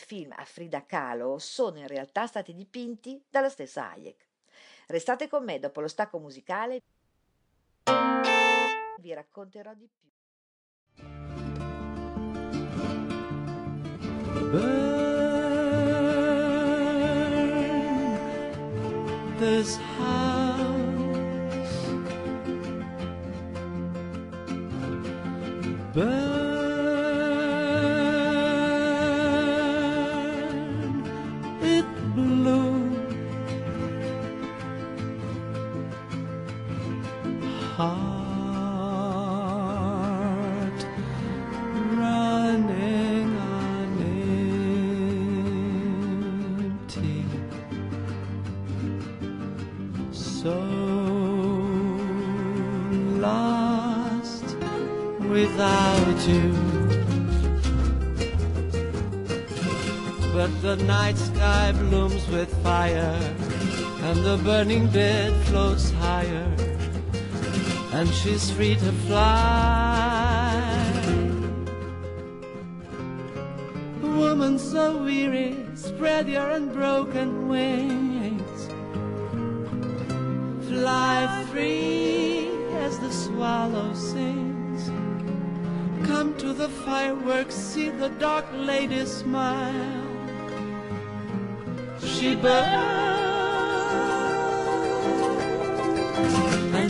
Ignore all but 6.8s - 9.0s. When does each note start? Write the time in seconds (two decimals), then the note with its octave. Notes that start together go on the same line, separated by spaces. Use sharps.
7.87 A#3 C4
8.23 A4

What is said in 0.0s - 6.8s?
film a Frida Kahlo sono in realtà stati dipinti dalla stessa Hayek. Restate con me, dopo lo stacco musicale